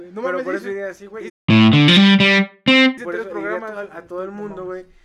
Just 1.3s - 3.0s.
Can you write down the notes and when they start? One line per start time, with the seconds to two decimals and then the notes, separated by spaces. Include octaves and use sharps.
1.50 A2
1.73 D3
1.88 F3
1.96 G3
2.20 G3
2.68 C4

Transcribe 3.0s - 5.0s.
tres programas. a todo, a todo el mundo, güey.